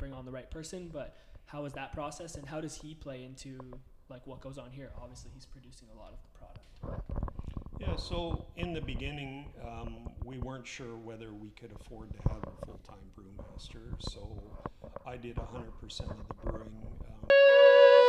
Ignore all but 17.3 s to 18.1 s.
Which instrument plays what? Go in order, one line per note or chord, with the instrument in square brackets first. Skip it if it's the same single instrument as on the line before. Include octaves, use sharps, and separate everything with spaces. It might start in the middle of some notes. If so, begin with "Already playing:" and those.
Already playing: [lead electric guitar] C#5
[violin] B4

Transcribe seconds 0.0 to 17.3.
bring on the right person, but how was that process and how does he play into like what goes on here? Obviously, he's producing a lot of the product. Yeah, so in the beginning, um, we weren't sure whether we could afford to have a full-time brewmaster, so I did 100% of the brewing